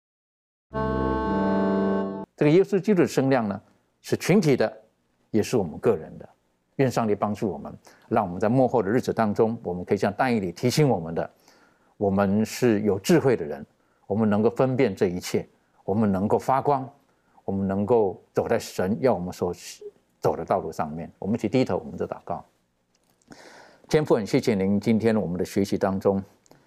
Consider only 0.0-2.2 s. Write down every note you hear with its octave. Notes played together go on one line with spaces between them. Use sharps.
C2 A3
G2 D#3 G3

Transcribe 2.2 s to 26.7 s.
这个耶稣基督的身量呢，是群体的。也是我们个人的，愿上帝帮助我们，让我们在幕后的日子当中，我们可以像但以里提醒我们的，我们是有智慧的人，我们能够分辨这一切，我们能够发光，我们能够走在神要我们所走的道路上面。我们一起低头，我们就祷告。天父，很谢谢您今天我们的学习当中